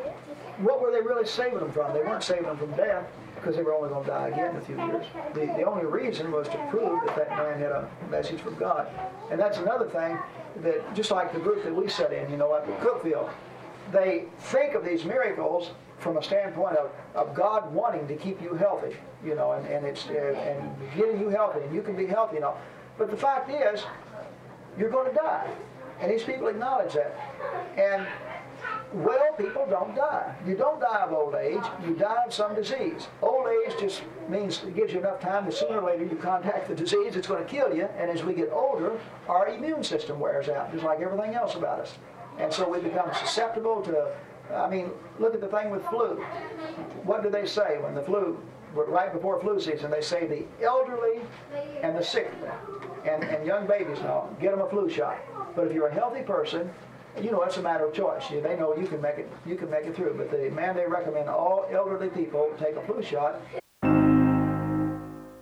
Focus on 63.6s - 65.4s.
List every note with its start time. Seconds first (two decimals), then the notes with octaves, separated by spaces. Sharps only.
63.82 G#1 C4 D#4 E7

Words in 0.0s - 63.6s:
what were they really saving them from? They weren't saving them from death because they were only going to die again in a few years. The, the only reason was to prove that that man had a message from God. And that's another thing that, just like the group that we set in, you know, at Cookeville, they think of these miracles from a standpoint of, of God wanting to keep you healthy, you know, and, and it's uh, and getting you healthy, and you can be healthy, you know. But the fact is, you're going to die. And these people acknowledge that. And well people don't die. You don't die of old age, you die of some disease. Old age just means it gives you enough time that sooner or later you contact the disease, it's going to kill you, and as we get older, our immune system wears out, just like everything else about us. And so we become susceptible to, I mean, look at the thing with flu. What do they say when the flu, right before flu season, they say the elderly and the sick and, and young babies now, get them a flu shot. But if you're a healthy person, you know it's a matter of choice. They know you can make it you can make it through. But the man they recommend all elderly people take a flu shot